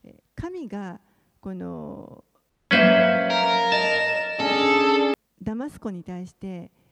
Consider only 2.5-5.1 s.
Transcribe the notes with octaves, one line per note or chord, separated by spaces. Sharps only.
F#3 A#3 C#4 B4 C5 E5
A#4
D#5 A5 E7
C#4 D4 G#4 A4